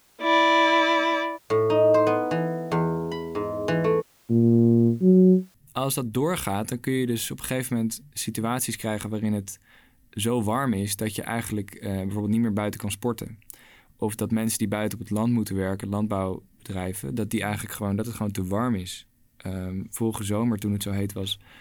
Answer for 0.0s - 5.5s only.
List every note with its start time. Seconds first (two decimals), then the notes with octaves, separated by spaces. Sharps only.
0.22 E4 D5
1.50 A2
1.70 D#4
1.94 C5
2.07 B3
2.31 E3
2.72 E2
3.11 B5
3.35 G#2
3.68 E3
3.84 A3
4.30 A#2
5.01 F#3